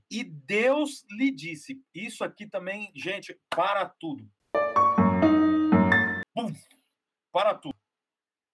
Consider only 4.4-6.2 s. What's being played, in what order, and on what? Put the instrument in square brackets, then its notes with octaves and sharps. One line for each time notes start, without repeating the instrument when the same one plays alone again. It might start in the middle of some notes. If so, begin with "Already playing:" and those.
[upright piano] D5
C#6
F#2
D#4
F#2
A6